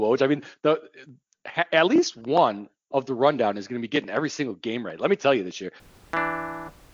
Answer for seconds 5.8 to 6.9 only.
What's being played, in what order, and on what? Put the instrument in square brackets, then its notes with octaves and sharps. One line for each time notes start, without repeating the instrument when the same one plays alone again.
[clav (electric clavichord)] E3 D4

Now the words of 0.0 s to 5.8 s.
Woj. I mean, the at least one of the rundown is going to be getting every single game right. Let me tell you this year,